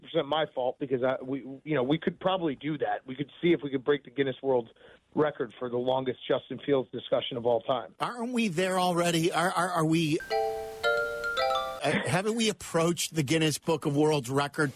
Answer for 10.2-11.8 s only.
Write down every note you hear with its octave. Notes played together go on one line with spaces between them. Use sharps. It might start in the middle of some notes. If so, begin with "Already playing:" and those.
Already playing: G6
A4 E5 G5
A#4 D5 F5 F6
F6
F6
C5 E5 G5 E6
E6
D6